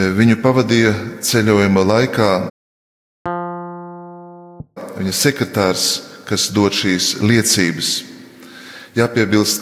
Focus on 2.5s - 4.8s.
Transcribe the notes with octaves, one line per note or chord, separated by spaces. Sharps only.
F3